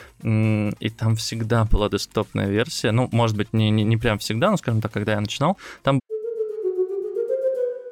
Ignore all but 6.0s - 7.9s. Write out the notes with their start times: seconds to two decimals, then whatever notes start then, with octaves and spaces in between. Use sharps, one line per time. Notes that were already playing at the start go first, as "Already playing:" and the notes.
6.10 A4
6.23 A#4
6.36 A4
6.49 G#4
6.63 F#4
6.76 F#4
6.89 G4
7.03 G#4
7.15 A#4
7.29 C5
7.42 C5
7.55 B4